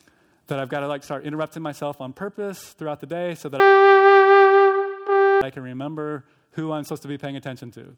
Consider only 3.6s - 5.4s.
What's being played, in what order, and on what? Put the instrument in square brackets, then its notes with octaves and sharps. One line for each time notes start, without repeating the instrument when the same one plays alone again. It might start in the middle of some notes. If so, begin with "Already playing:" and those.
Already playing: [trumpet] G4
G4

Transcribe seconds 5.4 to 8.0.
I can remember who I'm supposed to be paying attention to.